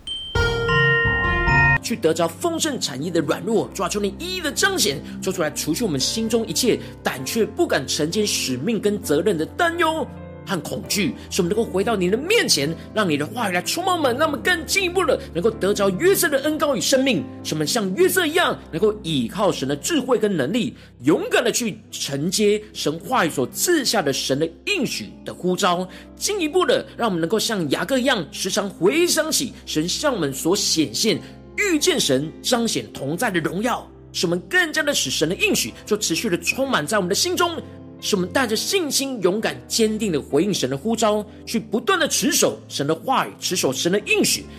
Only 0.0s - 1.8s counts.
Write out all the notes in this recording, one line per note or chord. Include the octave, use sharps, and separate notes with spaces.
G7
D#1 F#2 A#4
C#3 E3 C6 A#6 F7
B1 G#2 C3
E1 F4
E1 C#3 B3 A#5 A#6 D#7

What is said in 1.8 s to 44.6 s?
去得着丰盛产业的软弱，抓住你一一的彰显，做出来，除去我们心中一切胆怯、不敢承接使命跟责任的担忧和恐惧，使我们能够回到你的面前，让你的话语来充满我们，让我们更进一步的能够得着约瑟的恩膏与生命，使我们像约瑟一样，能够倚靠神的智慧跟能力，勇敢的去承接神话语所赐下的神的应许的呼召，进一步的让我们能够像雅各一样，时常回想起神向我们所显现。遇见神彰显同在的荣耀，使我们更加的使神的应许就持续的充满在我们的心中，使我们带着信心、勇敢、坚定的回应神的呼召，去不断的持守神的话语，持守神的应许，